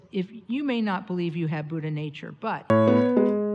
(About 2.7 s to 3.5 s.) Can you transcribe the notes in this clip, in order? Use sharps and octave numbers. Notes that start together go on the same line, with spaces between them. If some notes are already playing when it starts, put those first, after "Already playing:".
Already playing: A2 C#5
B3
G#3